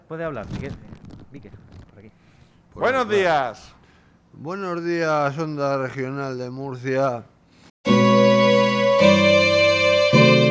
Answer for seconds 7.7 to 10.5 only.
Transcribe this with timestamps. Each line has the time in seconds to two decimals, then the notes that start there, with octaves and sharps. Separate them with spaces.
7.86 B2 G#3 C4 B4 C#5
9.00 G2 E3 G3 C5 D5
10.13 C3 D#3 F#3 A3 C5 D5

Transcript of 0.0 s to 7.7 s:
puede hablar, Miguel. Miquel, por aquí. por Buenos acá. días. Buenos días, Onda Regional de Murcia.